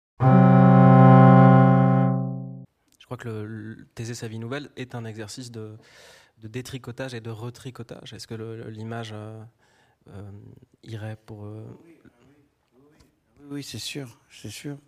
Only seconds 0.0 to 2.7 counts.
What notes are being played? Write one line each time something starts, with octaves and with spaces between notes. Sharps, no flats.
C3 F#3